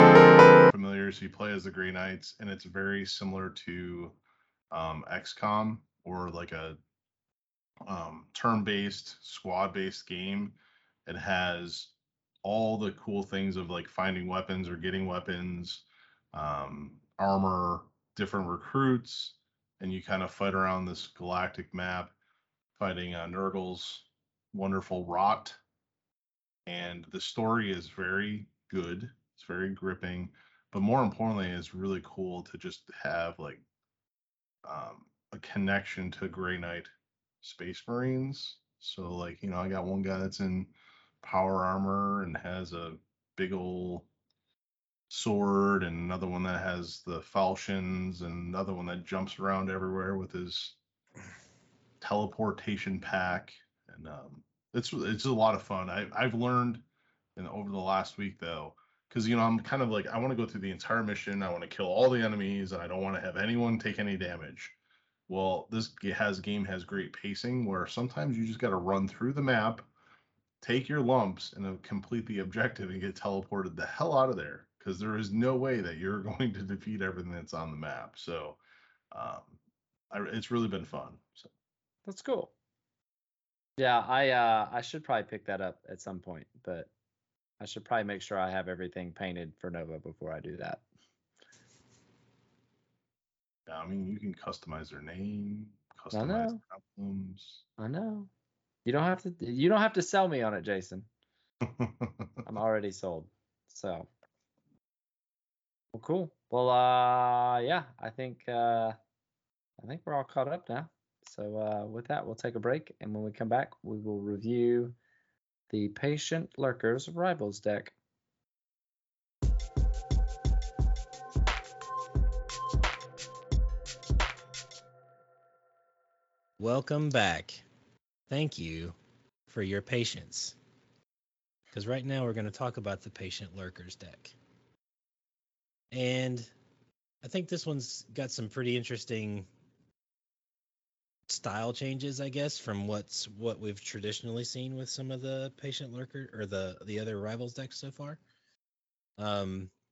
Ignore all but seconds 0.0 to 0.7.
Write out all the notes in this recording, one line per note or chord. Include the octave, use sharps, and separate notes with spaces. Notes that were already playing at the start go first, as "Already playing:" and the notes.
Already playing: D3 F3 G#3 C4 A4
A#4
B4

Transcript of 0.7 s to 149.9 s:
familiar. So you play as the Grey Knights, and it's very similar to um, XCOM or like a um, turn-based, squad-based game. It has all the cool things of like finding weapons or getting weapons, um, armor, different recruits, and you kind of fight around this galactic map, fighting uh, Nurgle's wonderful rot and the story is very good. It's very gripping, but more importantly, it's really cool to just have like um, a connection to Grey Knight Space Marines. So like you know, I got one guy that's in power armor and has a big old sword, and another one that has the falchions, and another one that jumps around everywhere with his teleportation pack, and um, it's it's a lot of fun. I I've learned and over the last week though, because you know I'm kind of like I want to go through the entire mission. I want to kill all the enemies, and I don't want to have anyone take any damage. Well, this has game has great pacing where sometimes you just got to run through the map, take your lumps, and uh, complete the objective and get teleported the hell out of there because there is no way that you're going to defeat everything that's on the map. So, um, I, it's really been fun. So. That's cool. Yeah, I uh I should probably pick that up at some point, but I should probably make sure I have everything painted for Nova before I do that. Yeah, I mean, you can customize their name, customize albums. I know. You don't have to you don't have to sell me on it, Jason. I'm already sold. So well cool. Well uh yeah, I think uh I think we're all caught up now. So uh with that we'll take a break and when we come back we will review the patient lurkers rivals deck. Welcome back. Thank you for your patience. Because right now we're going to talk about the Patient Lurkers deck. And I think this one's got some pretty interesting style changes, I guess, from what's what we've traditionally seen with some of the Patient Lurker or the the other rivals decks so far. Um,